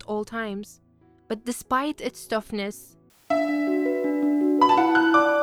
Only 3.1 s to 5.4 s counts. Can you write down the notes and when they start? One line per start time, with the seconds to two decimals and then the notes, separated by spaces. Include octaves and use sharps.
3.30 D4 E5
3.49 D4
3.67 F#4
3.86 B4
4.04 D4
4.23 D4
4.41 F#4
4.59 B4 B5
4.69 A5
4.77 E4 F#5
4.95 A5 F#6
5.14 D5 D6